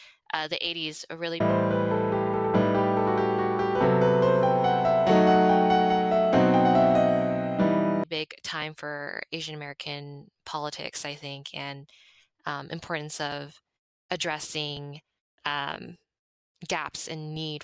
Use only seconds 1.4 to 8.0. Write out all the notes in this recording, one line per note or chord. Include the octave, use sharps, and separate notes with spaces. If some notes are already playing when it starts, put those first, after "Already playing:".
Already playing: A2 E3 G3 D#5
C5
B4
A4
G4
A4
A4
A2 G3 D#4 B4
G4
A4
F#4
G4
F#4
G4
B4
C3 F#3 B3 A4
B4
C5
G5
F#5
E5
F#3 A3 D#4 F#5
F#5
G5
F#5
F#5
E5
B2 F#3 C4 D#4 F#5
G5
F#5
E5
D#5
E3 G3 B3 D#4